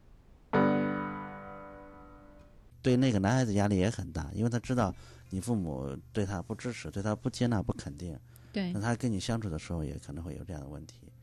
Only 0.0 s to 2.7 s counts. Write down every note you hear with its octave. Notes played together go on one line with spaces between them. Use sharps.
G2 D3 B3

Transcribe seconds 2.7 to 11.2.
对那个男孩子压力也很大，因为他知道你父母对他不支持，对他不接纳、不肯定，对那他跟你相处的时候也可能会有这样的问题。